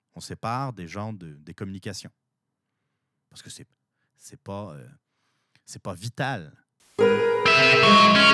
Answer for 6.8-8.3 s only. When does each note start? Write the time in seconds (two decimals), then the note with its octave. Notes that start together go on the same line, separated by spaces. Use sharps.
6.99 G#4 A#4 B4
7.46 C4 E5
7.83 F3 F#3 G#3
8.16 C#4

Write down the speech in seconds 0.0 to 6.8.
On sépare des gens de, des communications. Parce que c'est c'est pas euh, c'est pas vital.